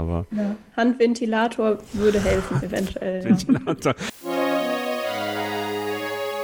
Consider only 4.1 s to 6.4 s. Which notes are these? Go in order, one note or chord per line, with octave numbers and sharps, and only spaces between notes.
F3 C#4 F4 C#5 D#5
B3
G#2 F5 F#5 B5
G#4 A#5
G#4 C#5